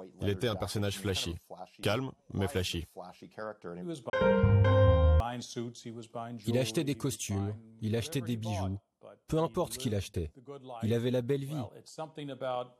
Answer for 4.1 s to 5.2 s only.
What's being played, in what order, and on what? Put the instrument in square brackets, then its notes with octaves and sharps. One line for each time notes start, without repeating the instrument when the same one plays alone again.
[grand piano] C5
[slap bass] G3 [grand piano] A#4
[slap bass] G2
[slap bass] C4 [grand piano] C5
[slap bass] D#2